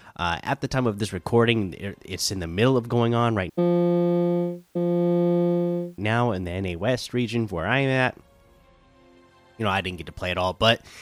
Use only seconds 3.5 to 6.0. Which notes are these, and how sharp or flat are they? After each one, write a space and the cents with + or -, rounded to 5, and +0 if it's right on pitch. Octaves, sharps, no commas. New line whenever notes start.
F3 -5
F3 -5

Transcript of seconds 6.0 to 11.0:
now in the NA West region where I'm at. You know, I didn't get to play at all, but